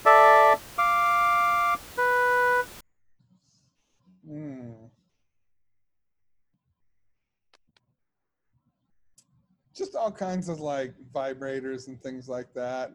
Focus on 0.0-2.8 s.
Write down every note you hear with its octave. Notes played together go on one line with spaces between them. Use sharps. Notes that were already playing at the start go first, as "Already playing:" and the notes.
A4 D5 E5
F5 D6
B4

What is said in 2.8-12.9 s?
Hmm. Just all kinds of like vibrators and things like that.